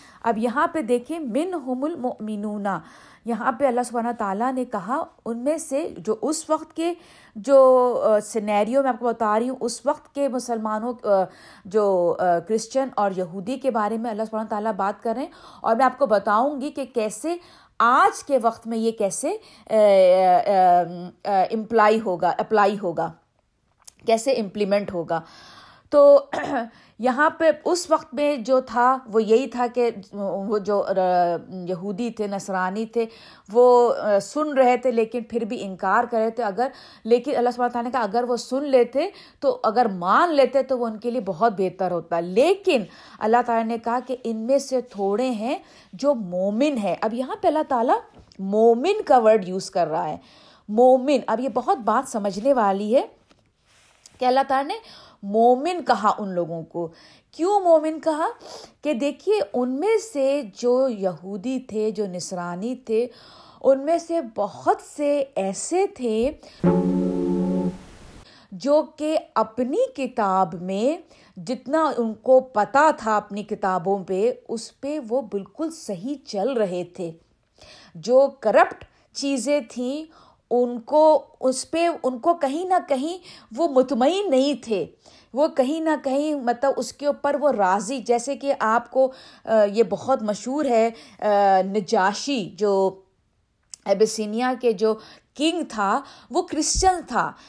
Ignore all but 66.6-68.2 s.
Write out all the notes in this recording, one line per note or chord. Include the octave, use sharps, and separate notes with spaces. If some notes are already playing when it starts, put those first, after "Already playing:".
F3 F#3 C#4 A4